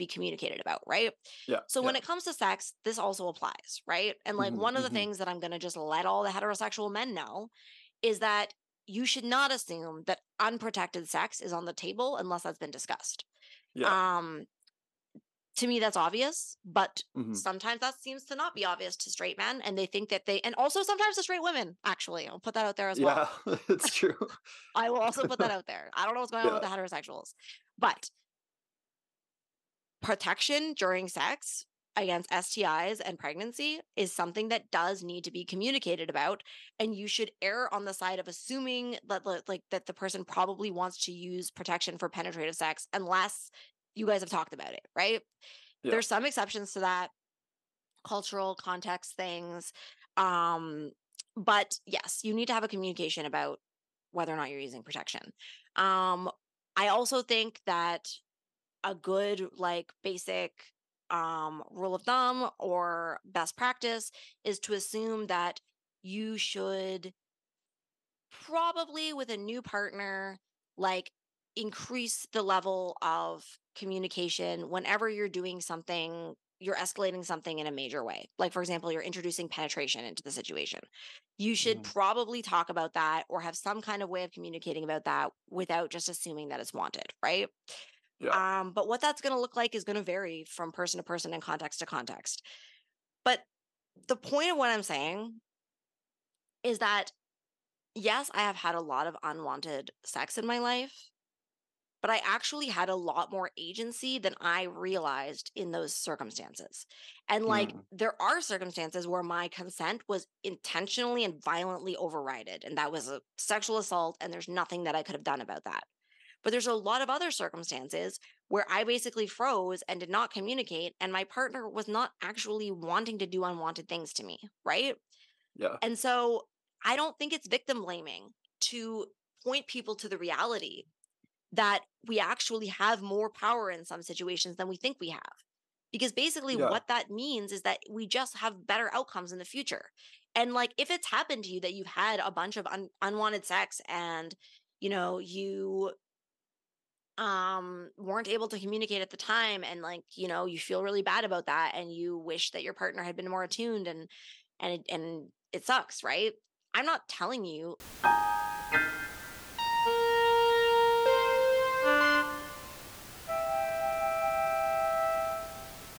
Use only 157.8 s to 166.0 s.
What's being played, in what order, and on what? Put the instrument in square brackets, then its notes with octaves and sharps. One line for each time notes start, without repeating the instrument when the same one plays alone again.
[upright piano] G#5 A#5 D#6 G6
F6 G6 A6 B6 C7 D#7
[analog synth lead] A#5
[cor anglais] A#4
[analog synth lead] C5
[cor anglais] D4
[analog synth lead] C6
[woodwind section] E5 G5